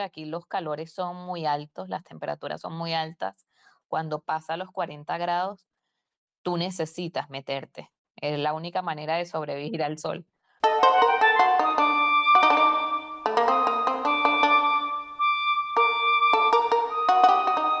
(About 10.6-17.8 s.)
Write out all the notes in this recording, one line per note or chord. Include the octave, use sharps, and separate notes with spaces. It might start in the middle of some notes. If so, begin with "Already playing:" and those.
A4 D#5
C5 F#5
F#5
A#4
G5
A4 A5
F#4 C6
D#4 D#6
D4 D6
F#4
D#4
D4
D#4
A3
A#3
C4 D#6
A#3
C4
D4 D6
D4
D4
D6
A#4 D6
A4
A#4
A#4
D#6
F#4
F#4
G4
F#4
D#4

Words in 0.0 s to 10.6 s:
aquí los calores son muy altos, las temperaturas son muy altas cuando pasa los 40 grados, tú necesitas meterte. Es la única manera de sobrevivir al sol.